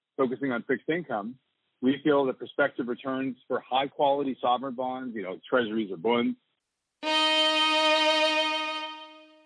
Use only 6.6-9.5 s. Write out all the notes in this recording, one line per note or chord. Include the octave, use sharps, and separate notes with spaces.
D#4 D#5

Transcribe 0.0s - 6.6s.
focusing on fixed income, we feel that prospective returns for high quality sovereign bonds, you know, treasuries or bonds,